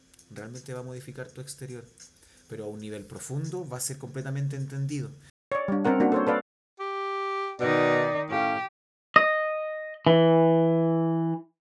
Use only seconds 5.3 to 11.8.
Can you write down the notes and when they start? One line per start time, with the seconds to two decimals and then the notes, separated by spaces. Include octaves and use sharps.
5.52 C#5 D5
5.68 G3 D4
5.85 C4 C#4 A#4 F#5
6.00 A#3 D4 F#4
6.12 A4 C5 C#5
6.27 A4 B4 D5 F5
6.80 G4
7.60 B2 D#3 D#4 D5
8.30 A2 C#4 G4 F5
9.16 D#5
10.07 E3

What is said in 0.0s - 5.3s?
realmente va a modificar tu exterior. Pero a un nivel profundo va a ser completamente entendido.